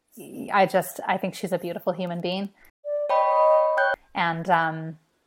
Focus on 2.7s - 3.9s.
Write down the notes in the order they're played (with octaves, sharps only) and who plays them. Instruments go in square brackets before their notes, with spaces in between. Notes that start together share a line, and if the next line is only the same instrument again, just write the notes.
[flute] D5
[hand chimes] C#5 G5 B5 [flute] D#5
[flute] D#5
[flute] C#5 [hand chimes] G5 F#6 G6